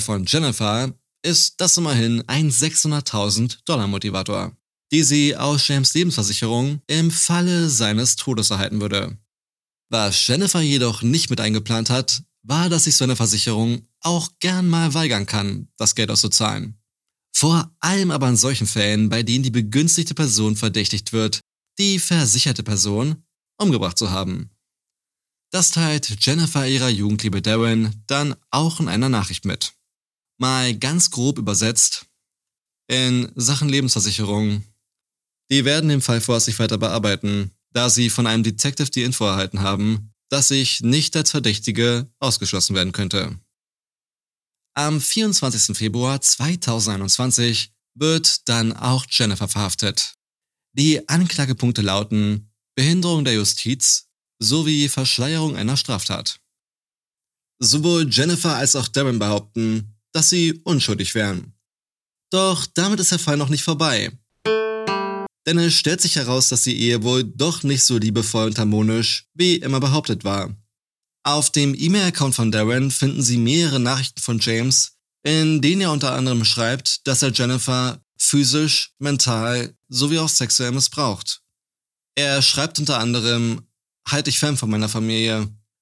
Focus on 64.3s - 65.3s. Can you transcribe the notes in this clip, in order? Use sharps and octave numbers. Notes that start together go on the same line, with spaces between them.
A3
G3